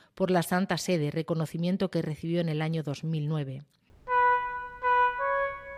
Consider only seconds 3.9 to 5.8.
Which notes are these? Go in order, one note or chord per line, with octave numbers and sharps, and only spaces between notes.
B4
B4
C#5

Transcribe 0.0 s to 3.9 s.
por la Santa Sede, reconocimiento que recibió en el año 2009.